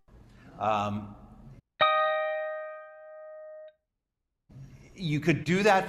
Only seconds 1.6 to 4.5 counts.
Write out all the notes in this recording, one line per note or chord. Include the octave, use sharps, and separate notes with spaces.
D#5 G5 D#6